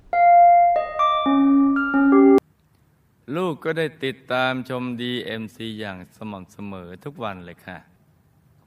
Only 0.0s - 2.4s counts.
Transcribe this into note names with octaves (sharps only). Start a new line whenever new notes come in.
F5
D#5
D6
C#4
F6
C#4
G4